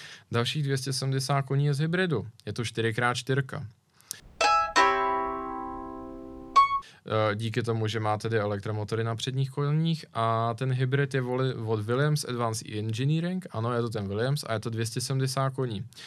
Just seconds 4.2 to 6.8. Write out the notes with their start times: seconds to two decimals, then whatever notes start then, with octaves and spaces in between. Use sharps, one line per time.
4.41 E5 G#5
4.76 C4 E4 G4 C#5
6.56 C#6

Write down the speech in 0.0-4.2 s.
Dalších 270 koní je z hybridu. Je to 4x4.